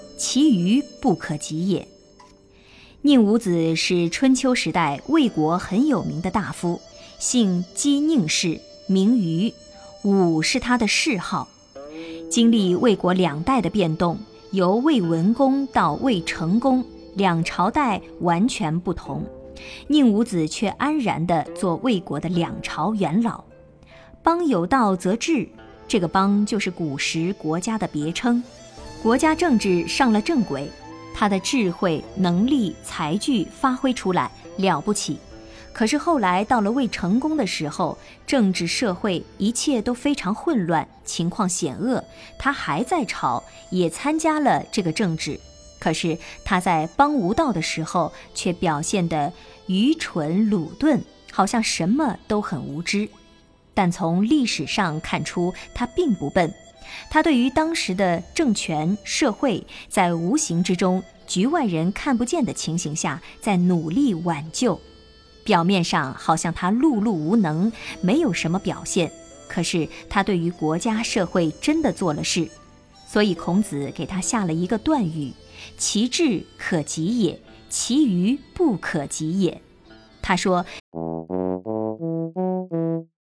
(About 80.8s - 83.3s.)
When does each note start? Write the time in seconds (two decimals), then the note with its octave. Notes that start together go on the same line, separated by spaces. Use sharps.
80.94 E2
81.30 F#2
81.66 A2
82.00 E3
82.36 F#3
82.72 E3